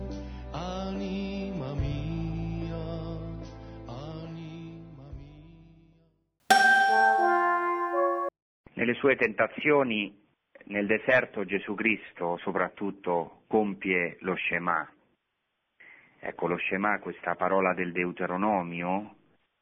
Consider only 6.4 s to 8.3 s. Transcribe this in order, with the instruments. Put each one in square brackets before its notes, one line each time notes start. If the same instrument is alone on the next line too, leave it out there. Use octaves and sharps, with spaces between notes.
[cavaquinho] G5
[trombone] A3
F4
C#5